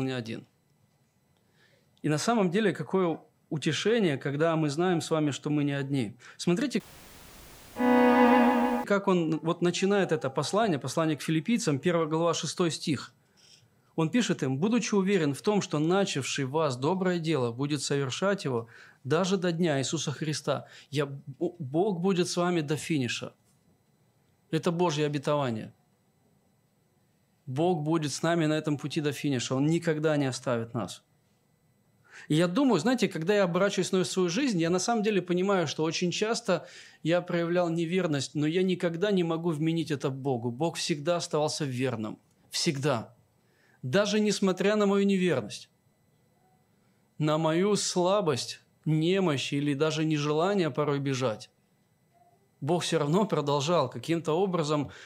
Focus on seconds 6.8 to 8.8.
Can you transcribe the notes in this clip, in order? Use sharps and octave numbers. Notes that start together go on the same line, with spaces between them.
B3 C#4 D#4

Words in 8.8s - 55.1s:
как он вот начинает это послание, послание к филиппийцам, 1 глава, 6 стих. Он пишет им, «Будучи уверен в том, что начавший вас доброе дело будет совершать его даже до дня Иисуса Христа, я, Бог будет с вами до финиша». Это Божье обетование. Бог будет с нами на этом пути до финиша. Он никогда не оставит нас– и я думаю, знаете, когда я оборачиваюсь на свою жизнь, я на самом деле понимаю, что очень часто я проявлял неверность, но я никогда не могу вменить это Богу. Бог всегда оставался верным. Всегда. Даже несмотря на мою неверность. На мою слабость, немощь или даже нежелание порой бежать. Бог все равно продолжал каким-то образом